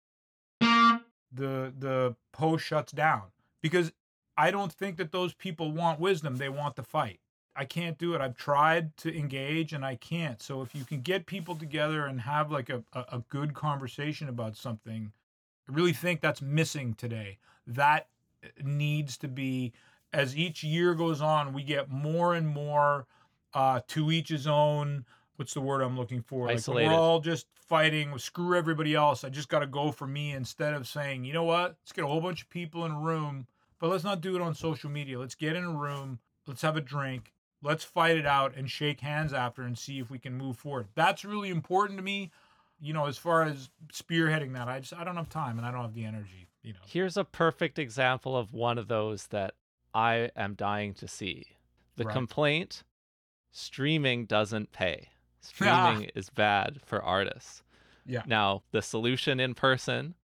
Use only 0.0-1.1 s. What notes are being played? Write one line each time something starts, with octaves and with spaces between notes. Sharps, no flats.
A#3